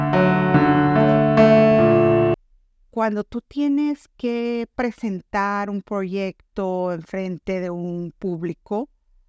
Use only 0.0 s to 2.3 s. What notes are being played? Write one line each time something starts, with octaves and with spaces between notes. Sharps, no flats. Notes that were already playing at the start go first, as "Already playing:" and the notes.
Already playing: D3 A3
F#3
D3
A3
A3
A#2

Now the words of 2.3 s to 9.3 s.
cuando tú tienes que presentar un proyecto en frente de un público,